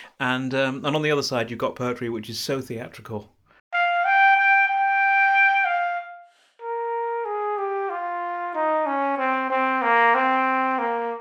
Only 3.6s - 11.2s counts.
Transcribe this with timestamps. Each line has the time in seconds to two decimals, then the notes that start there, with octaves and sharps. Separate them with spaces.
3.73 F5
4.05 G5
4.37 G5
4.68 G5
5.65 F5
6.61 A#4
7.25 G#4
7.57 G4
7.89 F4
8.54 D#4
8.86 C#4
9.17 C4
9.50 C4
9.82 A#3
10.15 C4
10.79 A#3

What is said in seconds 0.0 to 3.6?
And um, and on the other side, you've got poetry which is so theatrical